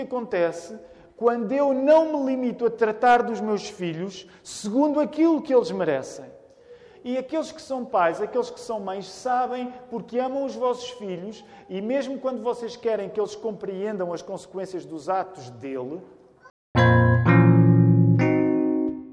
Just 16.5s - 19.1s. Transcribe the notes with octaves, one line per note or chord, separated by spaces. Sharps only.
F2 A#2 A#3 C5 B5 G#6
A#2 E3 F3 C#4
C4 D#4 F#4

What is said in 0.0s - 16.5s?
acontece quando eu não me limito a tratar dos meus filhos segundo aquilo que eles merecem. E aqueles que são pais, aqueles que são mães, sabem porque amam os vossos filhos e mesmo quando vocês querem que eles compreendam as consequências dos atos dele,